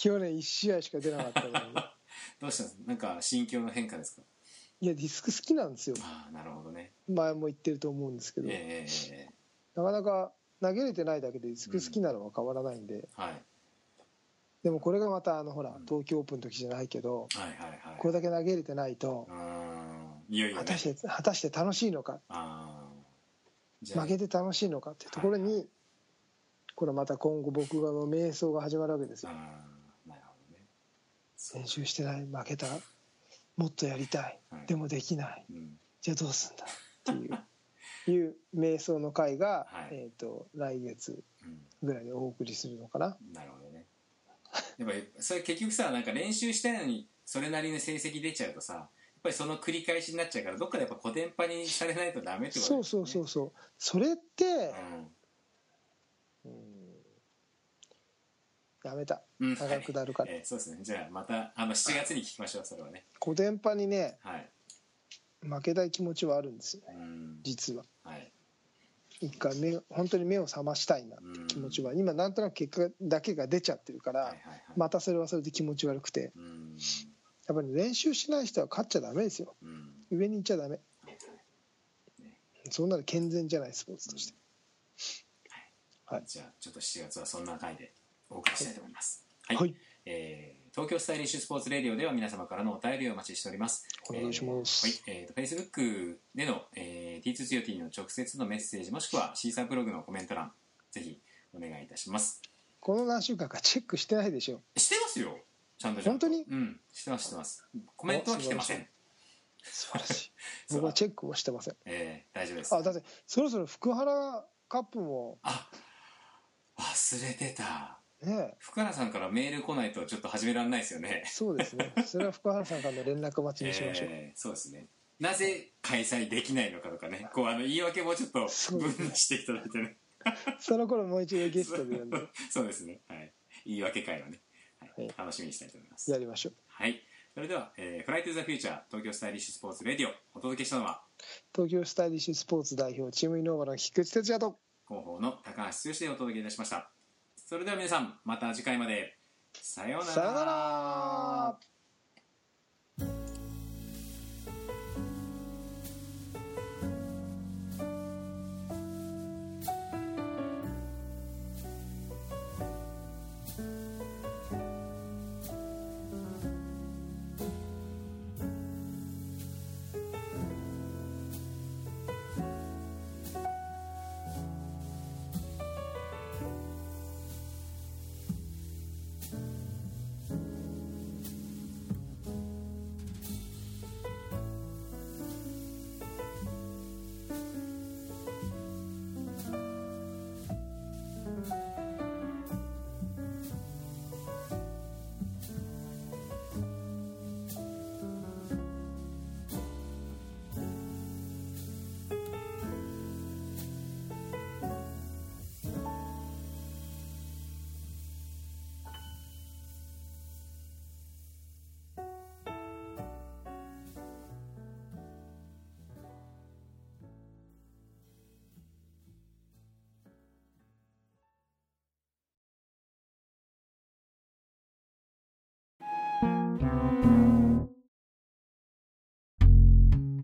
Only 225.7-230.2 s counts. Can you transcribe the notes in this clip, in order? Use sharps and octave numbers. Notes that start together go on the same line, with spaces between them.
G#5
F3 A#3
C#2 C3 B3 C4
D#1 D#2 A#2 A#3
F1
C#3